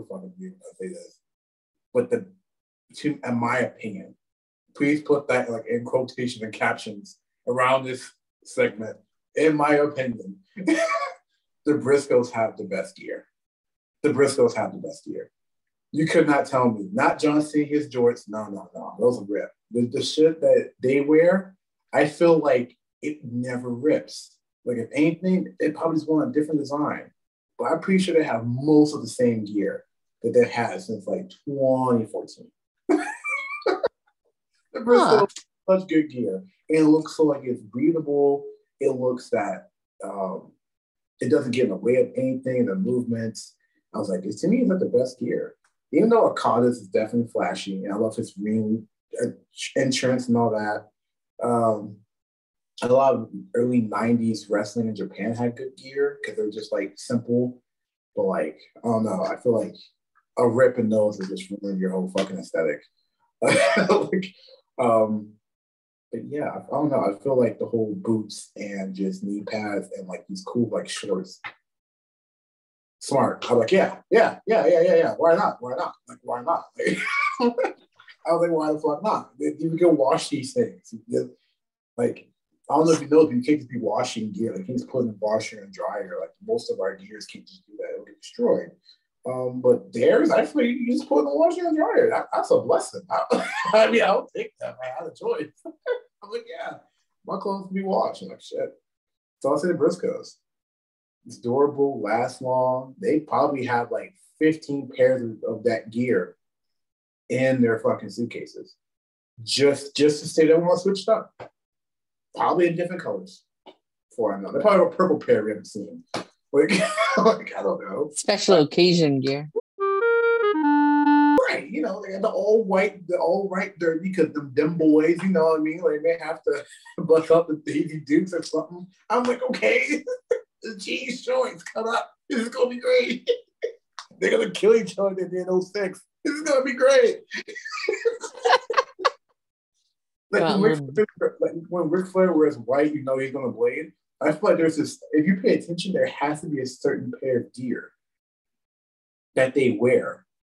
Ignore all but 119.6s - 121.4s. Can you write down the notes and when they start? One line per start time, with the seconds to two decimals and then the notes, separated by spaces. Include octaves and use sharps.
119.80 G4
120.01 A#4
120.22 A#4
120.38 A#4
120.43 G#4
120.54 D#4
120.63 D4
121.06 D4